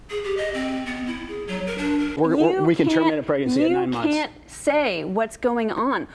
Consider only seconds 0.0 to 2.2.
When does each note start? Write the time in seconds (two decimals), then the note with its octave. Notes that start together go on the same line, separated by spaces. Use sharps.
0.10 G#4
0.24 G4
0.37 D#5
0.54 C4
0.86 B3
1.07 E4
1.28 G#4
1.48 F#3
1.67 A#4
1.78 D4
1.99 A#4